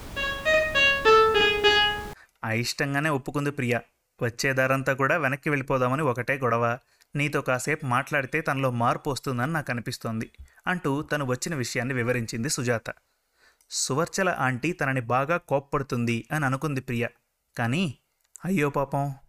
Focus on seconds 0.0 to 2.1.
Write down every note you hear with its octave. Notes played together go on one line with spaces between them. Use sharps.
C#5
D#5
C#5
A4
G#4
G#4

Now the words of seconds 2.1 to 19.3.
అయిష్టంగానే ఒప్పుకుంది ప్రియ. వచ్చేదారంతా కూడా వెనక్కి వెళ్ళిపోదామని ఒకటే గొడవ. నీతో కాసేపు మాట్లాడితే తనలో మార్పు వస్తుందని నాకు అనిపిస్తోంది అంటూ తను వచ్చిన విషయాన్ని వివరించింది సుజాత. సువర్చల ఆంటీ తనని బాగా కోప్పడుతుంది అని అనుకుంది ప్రియ. కానీ అయ్యో పాపం